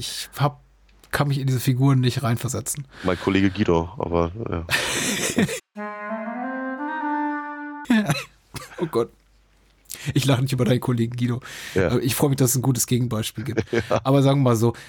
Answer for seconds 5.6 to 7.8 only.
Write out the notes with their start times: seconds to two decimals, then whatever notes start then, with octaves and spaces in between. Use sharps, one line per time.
5.75 G#3
6.09 A3
6.18 G#3
6.26 A#3
6.34 B3
6.43 C4
6.77 D4
6.88 D#4
7.00 D4